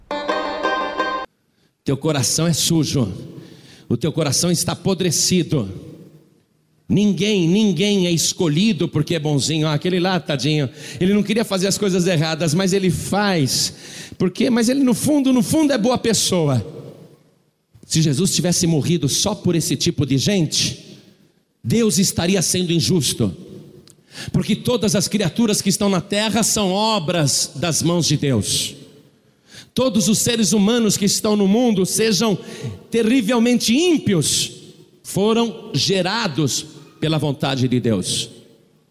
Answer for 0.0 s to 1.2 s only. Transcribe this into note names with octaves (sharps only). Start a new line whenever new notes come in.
D4
G4 C5 D#5
D4
G4 C5 D#5
D4
G4 C5 D#5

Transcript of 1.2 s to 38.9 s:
Teu coração é sujo, o teu coração está apodrecido. Ninguém, ninguém é escolhido porque é bonzinho. Ah, aquele lá, tadinho, ele não queria fazer as coisas erradas, mas ele faz. Porque, mas ele no fundo, no fundo é boa pessoa. Se Jesus tivesse morrido só por esse tipo de gente, Deus estaria sendo injusto. Porque todas as criaturas que estão na terra são obras das mãos de Deus todos os seres humanos que estão no mundo, sejam terrivelmente ímpios, foram gerados pela vontade de Deus.